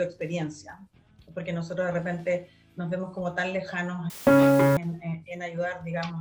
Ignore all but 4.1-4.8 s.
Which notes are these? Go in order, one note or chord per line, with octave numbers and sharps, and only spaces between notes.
C#3 C#4
C#3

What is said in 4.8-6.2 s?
en, ayudar, digamos,